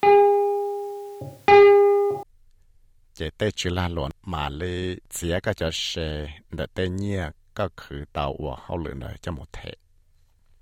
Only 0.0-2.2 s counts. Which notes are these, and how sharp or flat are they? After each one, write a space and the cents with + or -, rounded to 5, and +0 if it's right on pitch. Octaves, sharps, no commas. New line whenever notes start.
G#4 -40
G#4 -45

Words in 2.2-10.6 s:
chế tê chỉ là luận mà lý chỉ có cho sẽ để tên nhia có khử tàu và hậu lựa đời cho một thể